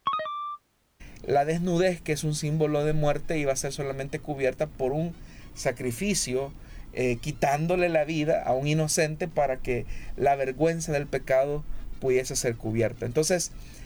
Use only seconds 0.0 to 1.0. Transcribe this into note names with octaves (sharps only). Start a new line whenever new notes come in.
C#6
D#6
D#5
D6